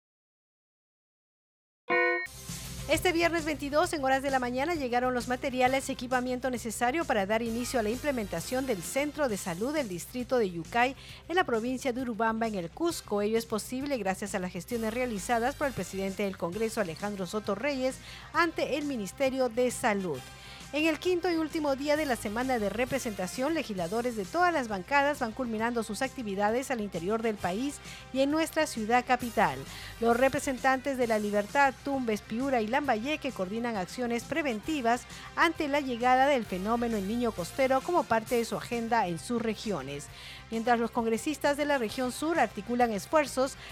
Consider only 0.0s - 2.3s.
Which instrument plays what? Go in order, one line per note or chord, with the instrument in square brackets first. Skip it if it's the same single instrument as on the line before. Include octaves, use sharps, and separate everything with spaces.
[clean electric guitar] F4 [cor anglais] B4 [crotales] A#6 C#7